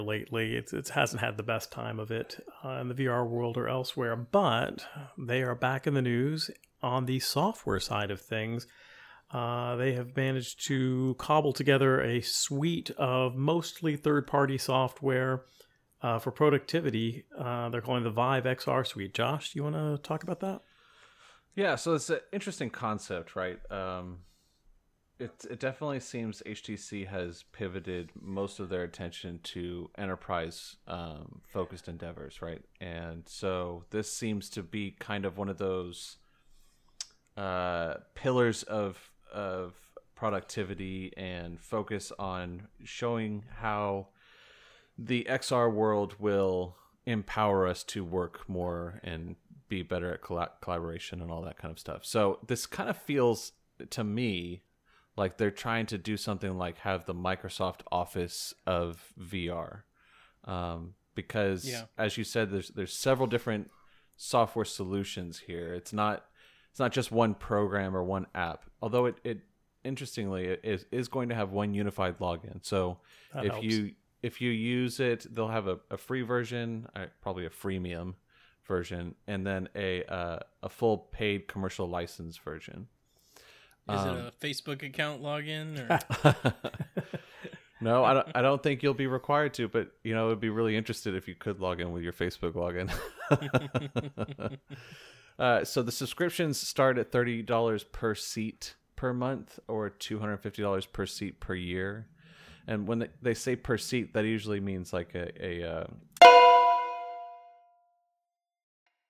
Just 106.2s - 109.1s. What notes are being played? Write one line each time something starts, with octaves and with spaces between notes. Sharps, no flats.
B4 F5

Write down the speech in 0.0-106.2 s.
lately. It's, it hasn't had the best time of it uh, in the VR world or elsewhere, but they are back in the news on the software side of things, uh, they have managed to cobble together a suite of mostly third party software uh, for productivity. Uh, they're calling the Vive XR suite. Josh, do you want to talk about that? Yeah, so it's an interesting concept, right? Um, it it definitely seems HTC has pivoted most of their attention to enterprise um, focused endeavors, right? And so this seems to be kind of one of those uh, pillars of of productivity and focus on showing how the XR world will empower us to work more and be better at colla- collaboration and all that kind of stuff. So this kind of feels to me like they're trying to do something like have the Microsoft Office of VR, um, because Yeah. as you said, there's there's several different software solutions here. It's not it's not just one program or one app. Although it, it interestingly it is, is going to have one unified login. So That if helps. you if you use it, they'll have a, a free version, uh, probably a freemium version, and then a uh, a full paid commercial license version. Is Um, it a Facebook account login or No, I don't. I don't think you'll be required to, but you know, it'd be really interested if you could log in with your Facebook login. uh, so the subscriptions start at thirty dollars per seat per month, or two hundred fifty dollars per seat per year. And when they, they say per seat, that usually means like a, a uh,